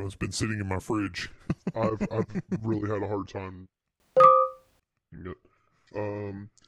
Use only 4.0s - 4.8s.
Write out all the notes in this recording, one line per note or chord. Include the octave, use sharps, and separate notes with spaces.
C5 D6 D#6